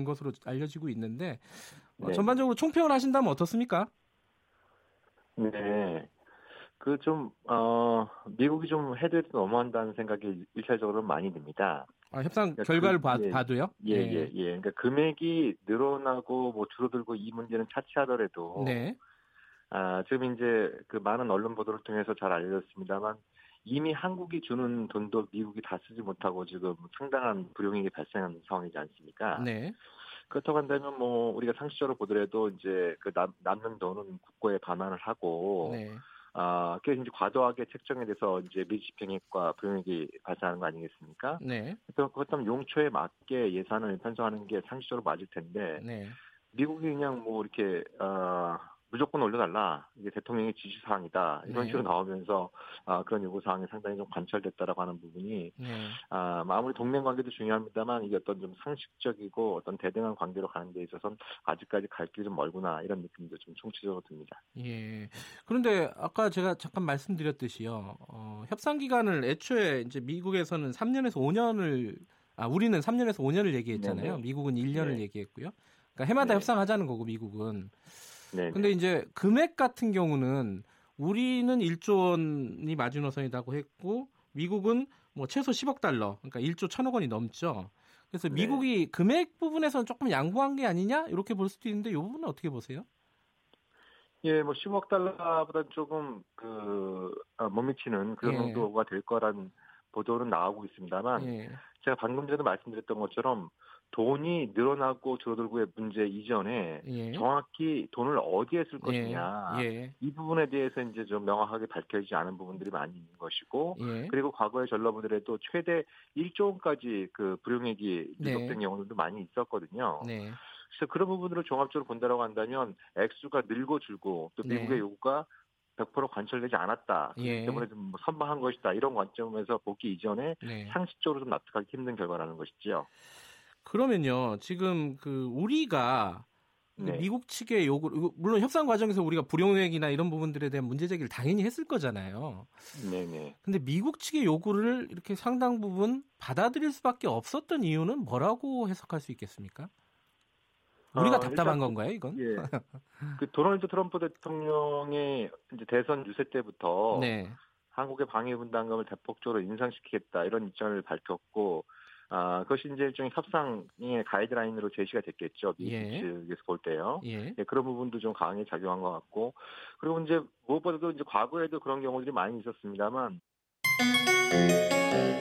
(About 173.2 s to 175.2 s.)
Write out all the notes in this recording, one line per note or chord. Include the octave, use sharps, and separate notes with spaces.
C6
B3
C#6
F#4
F2
D#5
C#4
C2